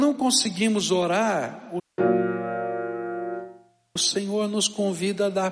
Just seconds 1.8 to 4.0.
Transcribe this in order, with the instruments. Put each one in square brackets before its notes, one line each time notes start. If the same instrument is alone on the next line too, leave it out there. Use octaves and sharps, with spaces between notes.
[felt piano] A#2 F#3